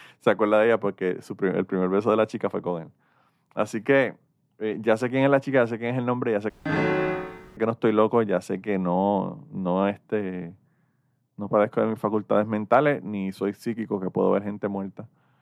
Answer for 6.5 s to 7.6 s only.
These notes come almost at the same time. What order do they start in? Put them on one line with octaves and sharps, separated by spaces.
D#3 F2 A3 F#3